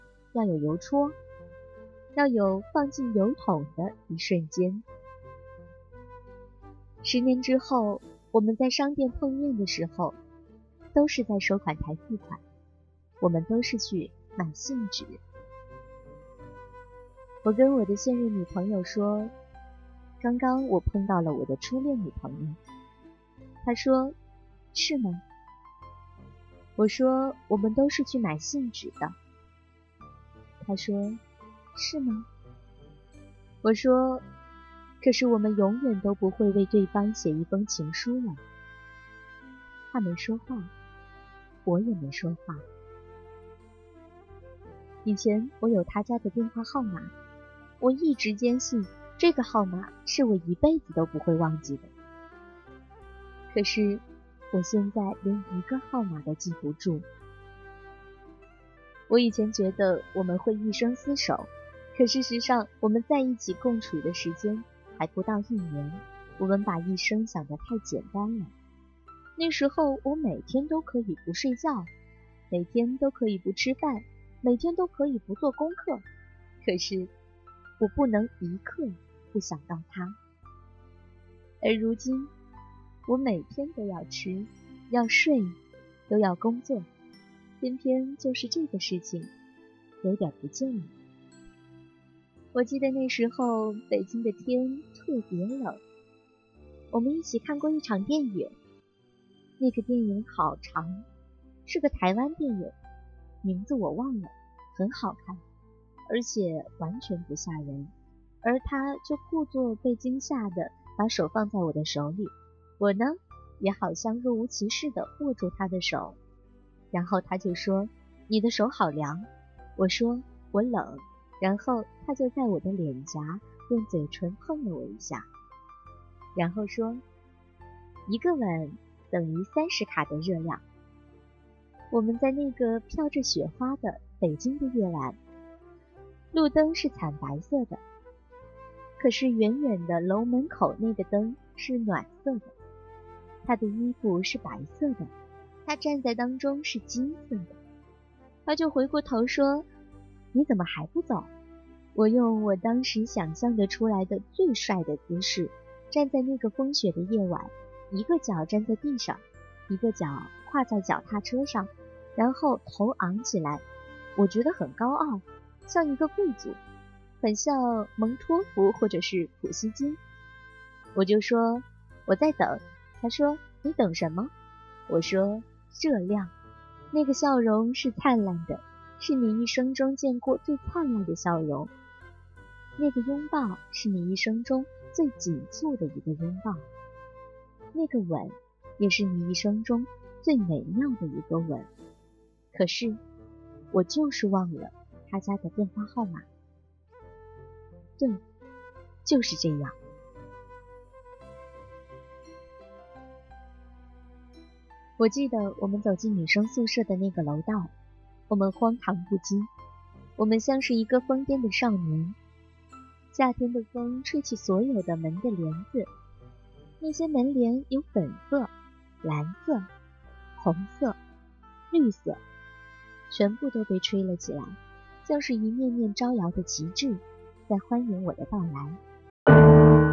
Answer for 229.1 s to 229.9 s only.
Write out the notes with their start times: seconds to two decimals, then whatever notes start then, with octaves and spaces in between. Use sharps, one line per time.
229.27 D#2 D#3 A3 D5 F#6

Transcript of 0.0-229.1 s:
要有邮戳，要有放进邮筒的一瞬间。十年之后，我们在商店碰面的时候，都是在收款台付款，我们都是去买信纸。我跟我的现任女朋友说，刚刚我碰到了我的初恋女朋友，她说，是吗？我说我们都是去买信纸的。他说是吗？我说可是我们永远都不会为对方写一封情书了。他没说话，我也没说话。以前我有他家的电话号码，我一直坚信这个号码是我一辈子都不会忘记的。可是。我现在连一个号码都记不住。我以前觉得我们会一生厮守，可事实上我们在一起共处的时间还不到一年。我们把一生想得太简单了。那时候我每天都可以不睡觉，每天都可以不吃饭，每天都可以不做功课。可是我不能一刻不想到他。而如今。我每天都要吃，要睡，都要工作，偏偏就是这个事情有点不见了。我记得那时候北京的天特别冷，我们一起看过一场电影，那个电影好长，是个台湾电影，名字我忘了，很好看，而且完全不吓人，而他就故作被惊吓的把手放在我的手里。我呢，也好像若无其事的握住他的手，然后他就说：“你的手好凉。”我说：“我冷。”然后他就在我的脸颊用嘴唇碰了我一下，然后说：“一个吻等于三十卡的热量。”我们在那个飘着雪花的北京的夜晚，路灯是惨白色的，可是远远的楼门口那个灯是暖色的。他的衣服是白色的，他站在当中是金色的。他就回过头说：“你怎么还不走？”我用我当时想象的出来的最帅的姿势，站在那个风雪的夜晚，一个脚站在地上，一个脚跨在脚踏车上，然后头昂起来，我觉得很高傲，像一个贵族，很像蒙托夫或者是普希金。我就说我在等。他说：“你等什么？”我说：“热亮，那个笑容是灿烂的，是你一生中见过最灿烂的笑容。那个拥抱是你一生中最紧促的一个拥抱，那个吻也是你一生中最美妙的一个吻。可是，我就是忘了他家的电话号码。对，就是这样。我记得我们走进女生宿舍的那个楼道，我们荒唐不羁，我们像是一个疯癫的少年。夏天的风吹起所有的门的帘子，那些门帘有粉色、蓝色、红色、绿色，全部都被吹了起来，像是一面面招摇的旗帜，在欢迎我的到来。